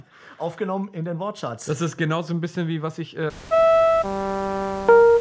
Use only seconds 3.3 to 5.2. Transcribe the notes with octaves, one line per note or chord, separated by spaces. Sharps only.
E5
G3
A#4